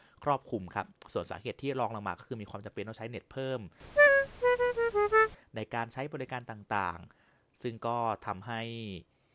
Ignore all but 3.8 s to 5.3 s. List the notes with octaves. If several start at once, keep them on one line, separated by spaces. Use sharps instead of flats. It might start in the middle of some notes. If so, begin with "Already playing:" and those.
D5
C#5
B4
B4
A#4
G#4
A4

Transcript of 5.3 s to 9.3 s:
ในการใช้บริการต่างๆ ซึ่งก็ทำให้